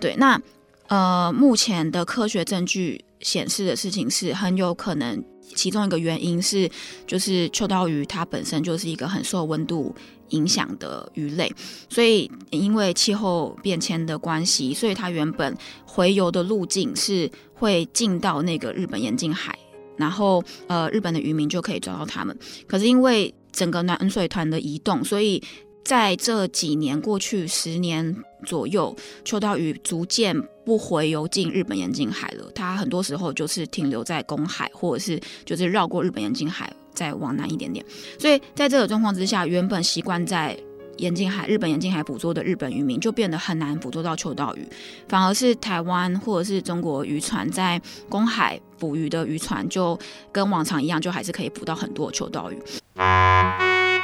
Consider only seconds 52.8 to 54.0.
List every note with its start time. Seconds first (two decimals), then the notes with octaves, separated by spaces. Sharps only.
52.98 F#2
53.59 F#4